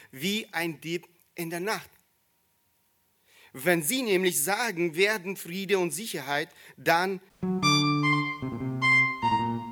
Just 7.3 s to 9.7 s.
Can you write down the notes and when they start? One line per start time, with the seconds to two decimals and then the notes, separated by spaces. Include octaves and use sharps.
7.43 F#3
7.62 D3 D6
8.03 C6
8.42 C3
8.52 A#2
8.60 C3
8.82 C6
9.23 A#2 A#5
9.31 A2
9.39 A#2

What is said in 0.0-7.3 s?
wie ein Dieb in der Nacht. Wenn sie nämlich sagen werden Friede und Sicherheit, dann